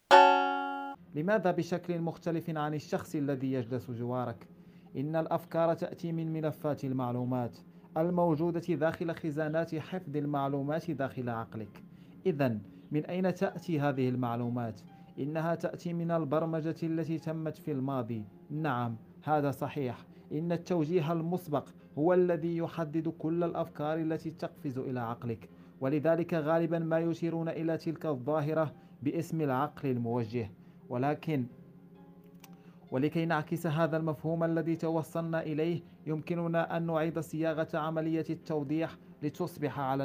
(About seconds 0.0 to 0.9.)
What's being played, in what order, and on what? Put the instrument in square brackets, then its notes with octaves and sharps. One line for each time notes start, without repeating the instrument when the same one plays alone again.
[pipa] C#4 F#4 A5